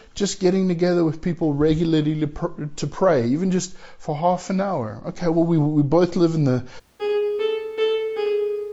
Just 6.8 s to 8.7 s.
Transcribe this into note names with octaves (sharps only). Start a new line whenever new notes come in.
G#4
A4
A4
G#4